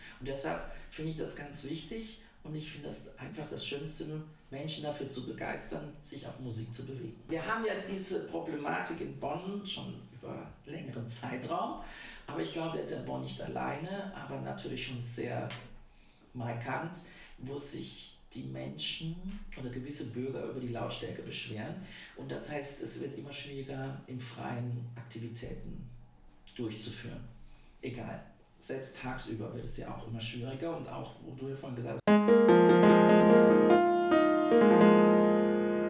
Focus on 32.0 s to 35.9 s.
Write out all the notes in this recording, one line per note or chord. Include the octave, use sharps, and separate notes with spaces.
G#3
A#3
F3
F3
G#3
F3
G#3
G#3
A#3
D#4
F4
D#4
A#3
G#3
F3
G#3